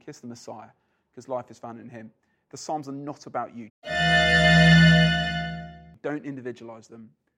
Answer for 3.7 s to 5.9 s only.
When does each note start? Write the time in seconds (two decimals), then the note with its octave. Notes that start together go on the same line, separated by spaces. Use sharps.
3.86 D2 E3 D#5 F5 F#6 A6